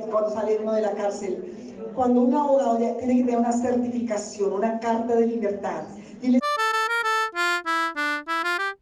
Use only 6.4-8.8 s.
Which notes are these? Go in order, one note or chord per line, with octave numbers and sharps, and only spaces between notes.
D5
A4
A4
A#4
A4
F4
E4
D4
E4
F4
G4